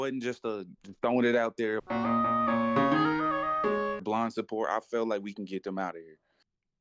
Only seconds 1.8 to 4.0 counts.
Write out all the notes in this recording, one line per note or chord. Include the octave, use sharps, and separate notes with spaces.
A#2 F#4
A#2 D#5
A#2
A#2 C#5
C#3
D#3 G#4
A#4
D#5
C#5
D#5
G#3 C#5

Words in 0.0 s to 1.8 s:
wasn't just a throwing it out there,